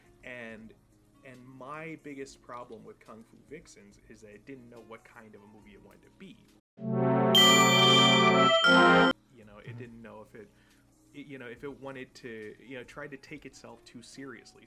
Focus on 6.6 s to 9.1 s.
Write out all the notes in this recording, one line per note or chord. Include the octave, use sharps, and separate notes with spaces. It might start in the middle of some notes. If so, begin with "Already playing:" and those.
C3 F#3 A3
D6 B6 G7
E5
F3 G#3 C4 F4 A#4 F6